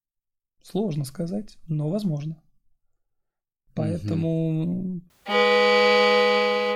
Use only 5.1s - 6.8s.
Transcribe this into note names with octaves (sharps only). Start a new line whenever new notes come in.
G#3 B4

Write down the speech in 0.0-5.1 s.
Сложно сказать, но возможно. Поэтому угу.